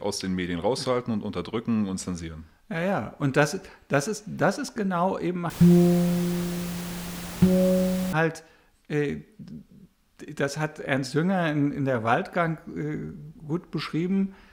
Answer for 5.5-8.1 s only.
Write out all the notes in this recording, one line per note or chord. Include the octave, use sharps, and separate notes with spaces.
F3
F#3